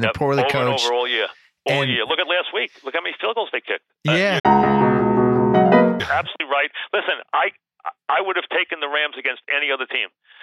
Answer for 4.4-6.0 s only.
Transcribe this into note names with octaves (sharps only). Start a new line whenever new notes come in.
C#2 F#5 A#5
C#2
B2
C#2
B2
C#2
F#3 D#5 F#5
F5
A#3 B4 D#5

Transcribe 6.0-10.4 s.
you're absolutely right. Listen, I I would have taken the Rams against any other team.